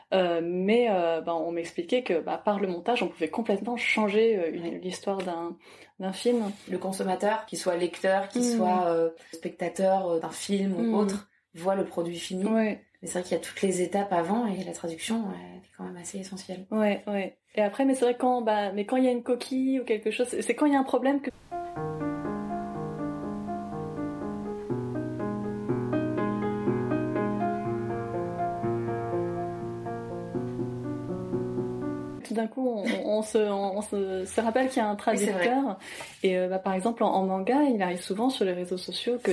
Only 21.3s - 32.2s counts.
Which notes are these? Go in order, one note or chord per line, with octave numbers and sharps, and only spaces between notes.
F4
D#3
D4
G#3
F4
D#3
D4
G#3
F4
D#3
D4
G#3
G#4
B2
D#4
G#3
G#4
B2
D#4
G#3
G#4
B2
D#4
G#3
F4
A#2
A#3
F3
F4
A#2
A#3
F3
F4
A#2
A#3
F3
B2
B2
D4
F#3
B2
B2
D4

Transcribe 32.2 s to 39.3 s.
tout d'un coup on, on, se, on, se, se, rappelle qu'il y a un traducteur. et euh, bah, par exemple en, manga, il arrive souvent sur les réseaux sociaux que